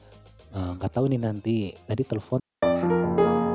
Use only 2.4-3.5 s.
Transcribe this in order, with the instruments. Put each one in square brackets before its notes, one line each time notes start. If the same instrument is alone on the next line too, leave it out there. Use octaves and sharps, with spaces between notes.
[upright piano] F2 [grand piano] D5
[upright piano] F3
[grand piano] A#4
[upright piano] F#1
[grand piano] G#4
[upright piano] A#3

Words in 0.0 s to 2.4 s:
Eh, nggak uh, tahu nih nanti tadi telepon